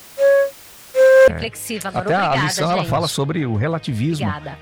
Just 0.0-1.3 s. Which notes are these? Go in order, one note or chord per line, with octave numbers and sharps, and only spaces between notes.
C#5
C5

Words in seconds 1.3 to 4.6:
reflexiva agora. Até obrigada, a lição gente. ela fala sobre o relativismo obrigada.